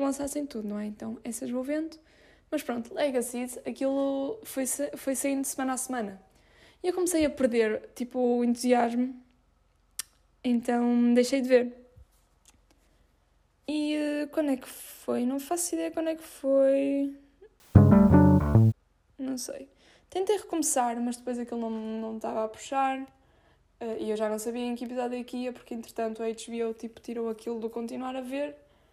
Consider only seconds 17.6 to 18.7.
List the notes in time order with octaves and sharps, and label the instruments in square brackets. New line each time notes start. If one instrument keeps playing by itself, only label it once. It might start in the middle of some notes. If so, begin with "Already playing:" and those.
[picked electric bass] G2 C#3 G#3
D1 G3 A3
F2 C#3 F#3 D4
D2
A2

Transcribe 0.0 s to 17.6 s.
lançassem tudo, não é? Então essas vou vendo. Mas pronto, Legacy, aquilo foi, foi saindo semana a semana. E eu comecei a perder, tipo, o entusiasmo. Então deixei de ver. E uh, quando é que foi? Não faço ideia quando é que foi.